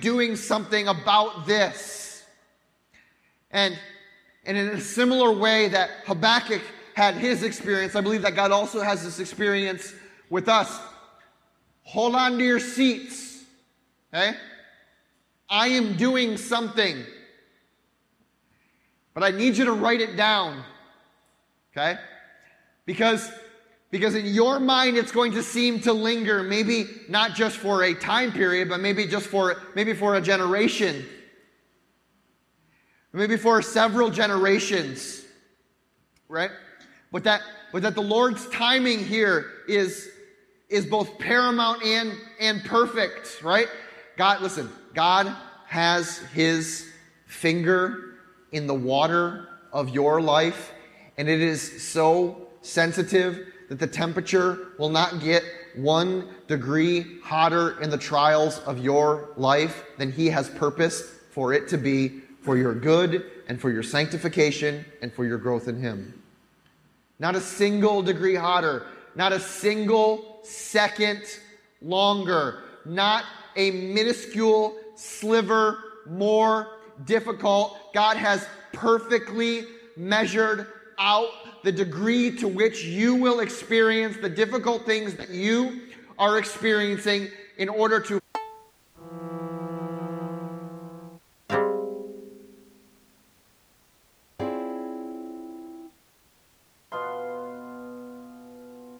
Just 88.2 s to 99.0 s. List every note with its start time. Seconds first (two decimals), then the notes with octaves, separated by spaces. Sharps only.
88.35 A4
88.99 E3 F3
91.50 G3 G#3 C4 E5 F5
94.39 C4 E4 F4 G#4 C#5 D5
96.92 B2 B3 F4 C6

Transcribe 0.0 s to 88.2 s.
doing something about this? And, and in a similar way that Habakkuk had his experience, I believe that God also has this experience with us. Hold on to your seats. Okay? I am doing something. But I need you to write it down. Okay? Because because in your mind, it's going to seem to linger, maybe not just for a time period, but maybe just for, maybe for a generation. Maybe for several generations. Right? But that, but that the Lord's timing here is, is both paramount and, and perfect, right? God, listen, God has his finger in the water of your life, and it is so sensitive that the temperature will not get one degree hotter in the trials of your life than he has purposed for it to be for your good and for your sanctification and for your growth in him. Not a single degree hotter, not a single second longer, not a minuscule sliver more difficult. God has perfectly measured out the degree to which you will experience the difficult things that you are experiencing in order to